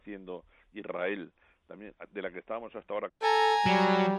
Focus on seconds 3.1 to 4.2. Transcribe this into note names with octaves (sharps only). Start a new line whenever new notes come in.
A4 G#5 A#5
F#3 G3